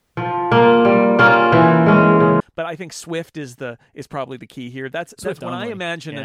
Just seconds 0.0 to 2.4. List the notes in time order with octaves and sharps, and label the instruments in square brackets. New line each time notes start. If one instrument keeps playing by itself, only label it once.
[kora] F3
A#3 F4
G3
A#3 C#4 F4
E3
G#3 C#4
C#3